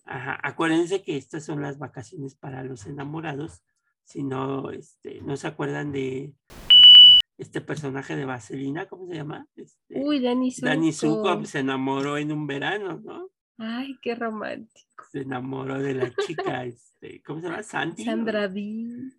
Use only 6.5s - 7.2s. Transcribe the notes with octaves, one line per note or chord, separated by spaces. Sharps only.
F#7
F#7
F#7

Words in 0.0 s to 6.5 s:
Ajá, acuérdense que estas son las vacaciones para los enamorados. Si no, este, no se acuerdan de